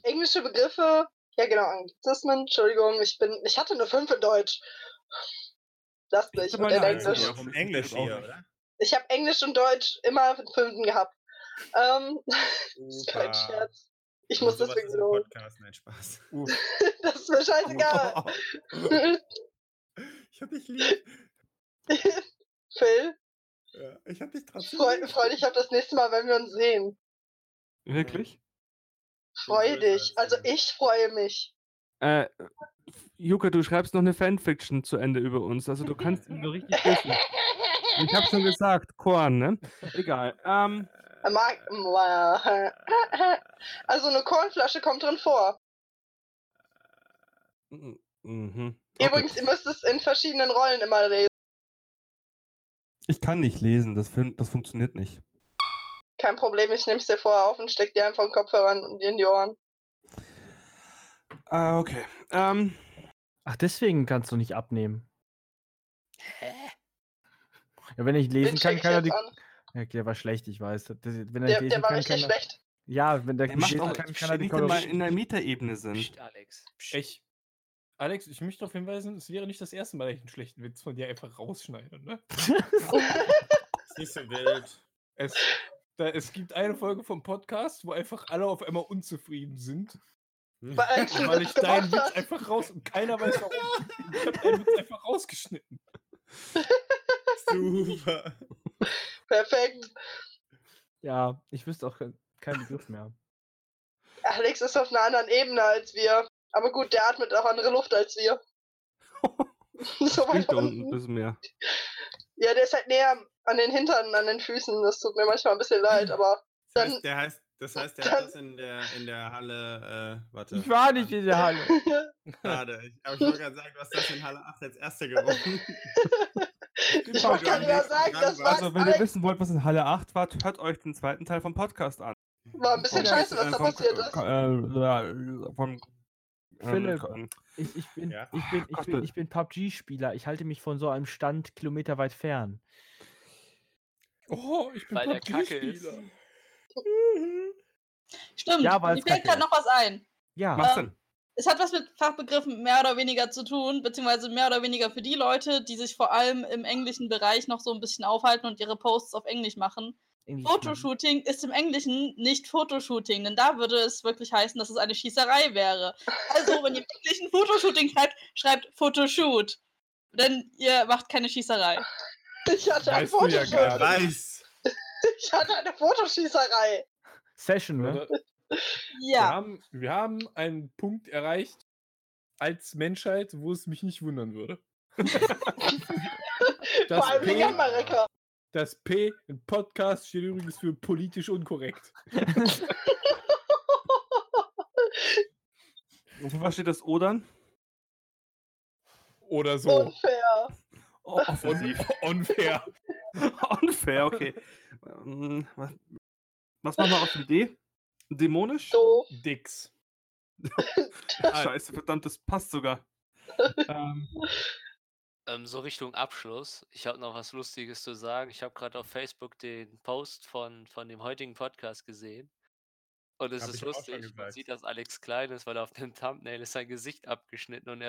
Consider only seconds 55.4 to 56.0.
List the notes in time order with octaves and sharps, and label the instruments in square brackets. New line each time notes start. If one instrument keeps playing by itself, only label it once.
[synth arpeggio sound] C#6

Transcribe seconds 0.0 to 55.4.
englische Begriffe. Ja, genau, Anglizismen. Entschuldigung, ich bin, ich hatte eine 5 in Deutsch. Mich. hab Und meine in Englisch. in vom Englisch hier, oder? Ich habe Englisch und Deutsch immer Fünften gehabt. Ähm, ist kein. Scherz. Ich muss deswegen so. Podcast, nein, Spaß. Das ist mir scheißegal. Ich hab dich lieb. Phil, Ja, ich hab dich trotzdem freu, lieb. freu dich auf das nächste Mal, wenn wir uns sehen. Wirklich? Freu dich. Also ich freue mich. Äh, Juka, du schreibst noch eine Fanfiction zu Ende über uns. Also du kannst ihn so richtig wissen. Ich habe schon gesagt, Korn, ne? Egal. Ähm, Mag- Also eine Kornflasche kommt drin vor. Mhm. Okay. Übrigens, ihr müsst es in verschiedenen Rollen immer lesen. Ich kann nicht lesen, das, fun- das funktioniert nicht.